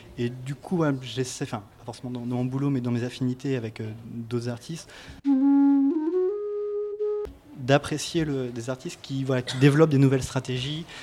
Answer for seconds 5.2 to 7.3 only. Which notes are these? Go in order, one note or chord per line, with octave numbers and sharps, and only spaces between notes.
C#4
C4
C#4
F4
D#4
F4
F#4
G#4
G#4